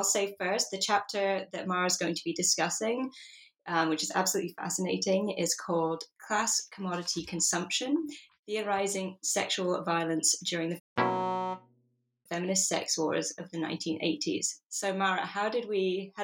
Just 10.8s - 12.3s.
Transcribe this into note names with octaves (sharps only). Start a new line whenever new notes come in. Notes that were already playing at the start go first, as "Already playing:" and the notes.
B2 F#3 A#3 C#4 E4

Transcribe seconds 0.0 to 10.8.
say first the chapter that Mara is going to be discussing, um, which is absolutely fascinating, is called Class Commodity Consumption Theorizing Sexual Violence During the